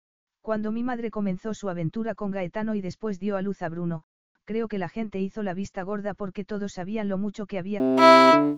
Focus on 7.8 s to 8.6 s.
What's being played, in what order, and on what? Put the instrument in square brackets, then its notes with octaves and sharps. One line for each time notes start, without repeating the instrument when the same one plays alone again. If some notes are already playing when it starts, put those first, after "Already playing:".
Already playing: [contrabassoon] C3
[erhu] E4
[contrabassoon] D3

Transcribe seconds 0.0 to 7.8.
Cuando mi madre comenzó su aventura con Gaetano y después dio a luz a Bruno, creo que la gente hizo la vista gorda porque todos sabían lo mucho que había